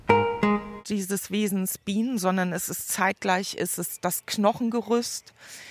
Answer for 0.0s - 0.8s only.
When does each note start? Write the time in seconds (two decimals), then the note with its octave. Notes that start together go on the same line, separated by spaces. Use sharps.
0.09 G#2 A#4
0.43 G#3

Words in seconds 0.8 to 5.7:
dieses Wesens Bienen, sondern es ist zeitgleich, es ist das Knochengerüst,